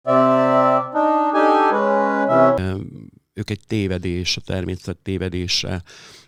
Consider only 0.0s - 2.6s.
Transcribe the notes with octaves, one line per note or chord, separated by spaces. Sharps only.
C3 C4 D5 E5
D4 D#4
D4 D#4 G4 A4 G#5
G#3 C#4 B4
C3 E3 C#4 E5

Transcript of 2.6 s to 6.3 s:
ők egy tévedés, a természet tévedése,